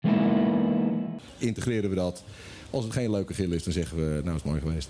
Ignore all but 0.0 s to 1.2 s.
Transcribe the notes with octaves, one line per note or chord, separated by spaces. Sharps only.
E3 G#3 A#3 B3 D#4 E4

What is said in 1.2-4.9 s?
integreren we dat. Als het geen leuke gil is, dan zeggen we, nou is het mooi geweest.